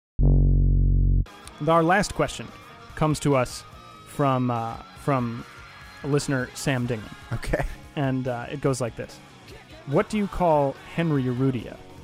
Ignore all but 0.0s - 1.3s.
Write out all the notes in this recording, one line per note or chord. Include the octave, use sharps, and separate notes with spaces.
F#1